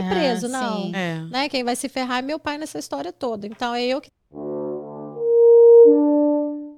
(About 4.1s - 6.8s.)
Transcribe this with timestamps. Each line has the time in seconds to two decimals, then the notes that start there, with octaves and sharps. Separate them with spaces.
4.33 D2
4.79 D2
5.17 A#4
5.85 D4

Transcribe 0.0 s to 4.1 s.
Ah, preso. Não É. né? Quem vai se ferrar é meu pai nessa história toda. Então é eu que